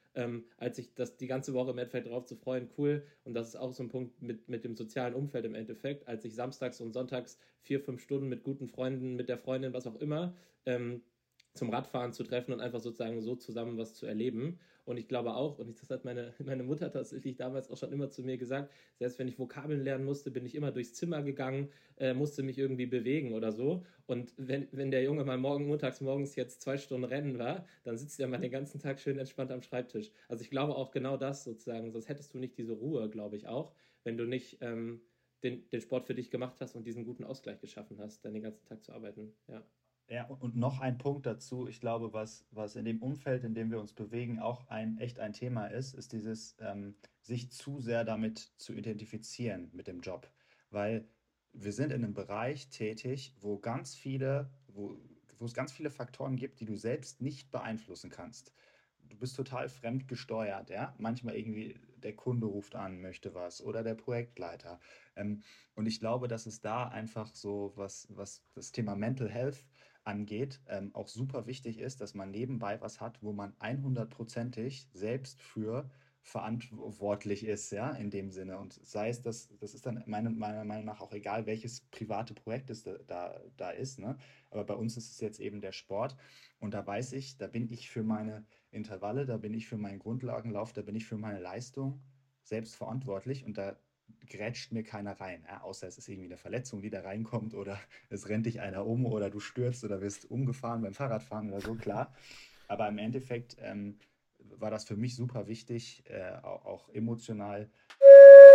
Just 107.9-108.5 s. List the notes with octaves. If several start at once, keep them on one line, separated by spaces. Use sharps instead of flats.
C#5